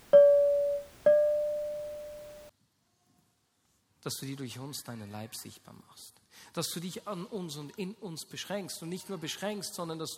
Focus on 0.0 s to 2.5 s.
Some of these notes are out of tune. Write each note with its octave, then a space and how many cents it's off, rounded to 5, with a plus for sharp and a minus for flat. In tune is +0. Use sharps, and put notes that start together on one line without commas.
D5 -40
D5 +25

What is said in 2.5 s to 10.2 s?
dass du die durch uns deinen Leib sichtbar machst, dass du dich an uns und in uns beschränkst und nicht nur beschränkst, sondern dass